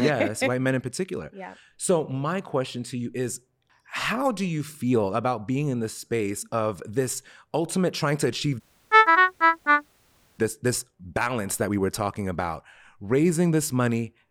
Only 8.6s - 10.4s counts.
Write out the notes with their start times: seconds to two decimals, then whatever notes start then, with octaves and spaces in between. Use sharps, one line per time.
8.93 A4
9.07 E4
9.17 F#4
9.42 E4
9.67 D4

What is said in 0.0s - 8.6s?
Yes, white men in particular. Yeah. So my question to you is how do you feel about being in the space of this ultimate trying to achieve